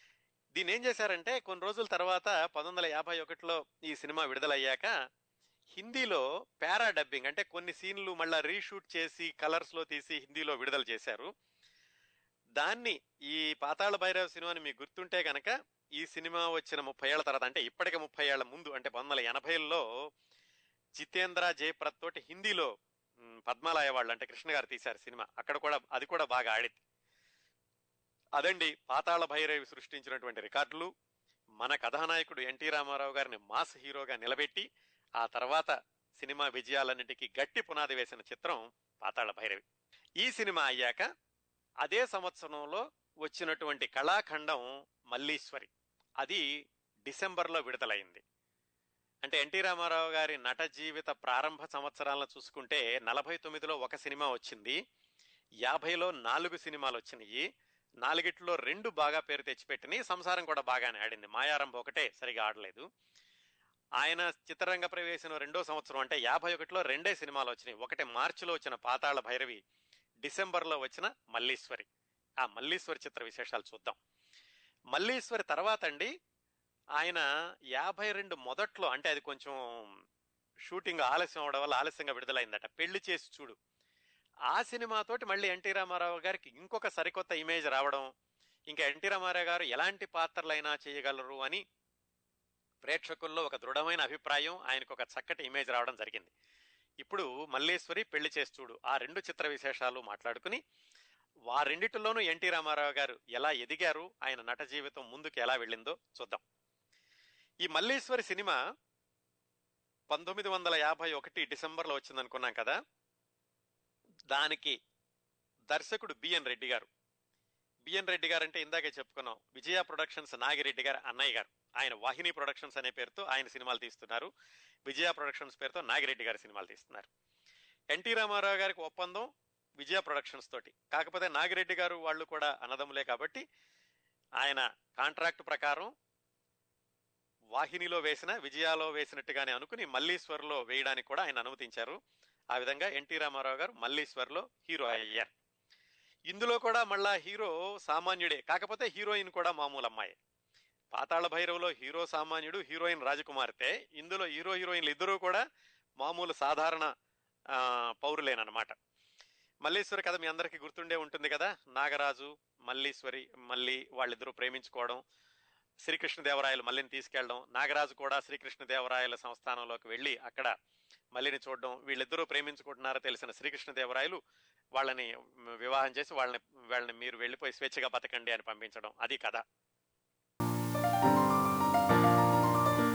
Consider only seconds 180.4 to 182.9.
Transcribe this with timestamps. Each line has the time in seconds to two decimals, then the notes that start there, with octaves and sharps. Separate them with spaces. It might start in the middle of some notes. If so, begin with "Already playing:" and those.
Already playing: A#2 F3 A#3 D4 A#5
180.75 D5
180.84 F5
180.93 G5
181.02 G2 D3 G3 C4 A#5
181.16 C6
181.30 D6
181.45 D6
181.60 A#5
181.74 F5
181.89 A#2 F3 A#3 D4 D5
182.04 F5
182.18 A#5
182.33 A#5
182.43 C6
182.55 D6
182.66 D5
182.76 A#3 D4